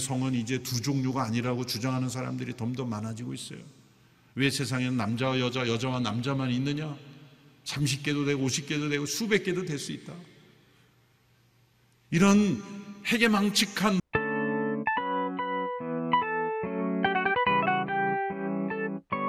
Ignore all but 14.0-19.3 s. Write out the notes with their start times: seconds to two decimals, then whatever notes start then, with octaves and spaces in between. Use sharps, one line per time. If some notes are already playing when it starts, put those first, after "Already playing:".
14.15 D3 A3 C#4 A4 A5
14.87 A5
14.97 F#3 C#4 B4 B5
15.39 B4 B5
15.80 E3 B3
16.13 B5
16.22 A4 A5
16.63 F#3 A3 C#4
17.04 G4 G5
17.15 F#4 F#5
17.25 G4 G5
17.36 B4 B5
17.46 C#3 E3 G3 B4 B5
17.63 E5
17.67 F#4 F#5
17.88 G4 G5
18.30 E3 G3 C#4
18.70 A4 A5
19.12 D3 G3 B3 C#5 C#6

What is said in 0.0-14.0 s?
성은 이제 두 종류가 아니라고 주장하는 사람들이 점점 많아지고 있어요. 왜 세상에는 남자와 여자, 여자와 남자만 있느냐? 30개도 되고 50개도 되고 수백 개도 될수 있다. 이런 해계망측한